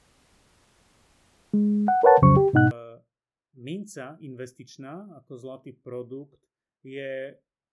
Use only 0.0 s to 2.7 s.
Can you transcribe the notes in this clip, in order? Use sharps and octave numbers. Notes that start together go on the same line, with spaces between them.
G#3
F#5
A#4 B4 C#5 F#5 A5
C2 F2 C#3 F#3 C5 C#6
G4
G#2 B2 D#4 F#5 F#6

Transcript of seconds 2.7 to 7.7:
minca investičná ako zlatý produkt je